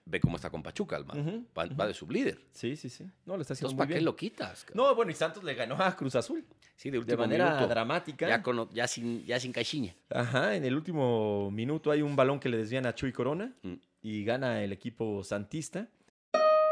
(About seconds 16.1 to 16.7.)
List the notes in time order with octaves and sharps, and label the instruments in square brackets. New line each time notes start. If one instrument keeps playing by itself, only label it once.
[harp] D#5